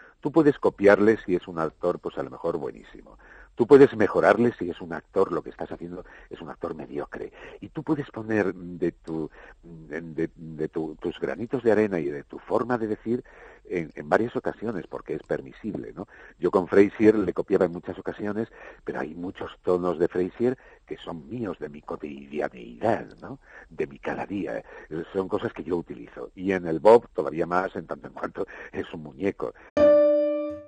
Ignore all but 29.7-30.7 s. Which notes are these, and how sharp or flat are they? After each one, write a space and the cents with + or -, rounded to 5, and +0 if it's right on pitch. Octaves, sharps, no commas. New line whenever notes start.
D#4 -30 D5 +0